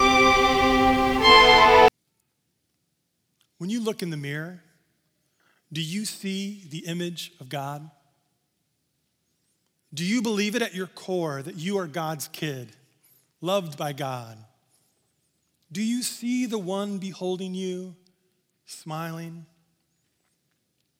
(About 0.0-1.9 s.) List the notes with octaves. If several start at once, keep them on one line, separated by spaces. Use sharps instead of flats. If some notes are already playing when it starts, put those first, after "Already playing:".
Already playing: C4 G4 D6
B3 E4 A4 C6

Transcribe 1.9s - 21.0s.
When you look in the mirror, do you see the image of God? Do you believe it at your core that you are God's kid, loved by God? Do you see the one beholding you, smiling?